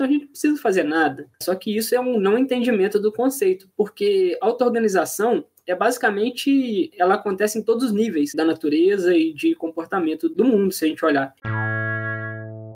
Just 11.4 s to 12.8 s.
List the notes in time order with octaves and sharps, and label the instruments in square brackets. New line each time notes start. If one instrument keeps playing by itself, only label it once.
[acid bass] A2 [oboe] C#4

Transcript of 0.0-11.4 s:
a gente não precisa fazer nada. Só que isso é um não entendimento do conceito, porque auto-organização é basicamente ela acontece em todos os níveis da natureza e de comportamento do mundo, se a gente olhar.